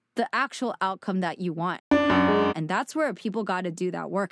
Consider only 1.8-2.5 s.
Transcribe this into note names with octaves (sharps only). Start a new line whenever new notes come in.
D4
F#2
G#3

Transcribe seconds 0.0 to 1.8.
the actual outcome that you want.